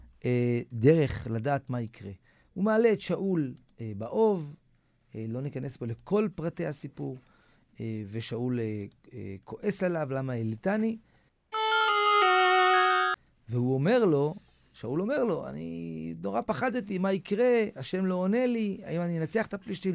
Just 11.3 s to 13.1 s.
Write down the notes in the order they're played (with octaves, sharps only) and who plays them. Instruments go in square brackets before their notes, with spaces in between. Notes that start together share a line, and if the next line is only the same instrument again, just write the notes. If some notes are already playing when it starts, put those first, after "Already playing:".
[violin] A4 [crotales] E6
[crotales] F6
E6
[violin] G#4 [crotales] D#6
[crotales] D#6
[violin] F#4 [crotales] E6
[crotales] F6
F#6
G#6
G6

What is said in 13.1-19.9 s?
והוא אומר לו, שאול אומר לו, אני נורא פחדתי, מה יקרה? השם לא עונה לי, האם אני אנצח את הפלישתים?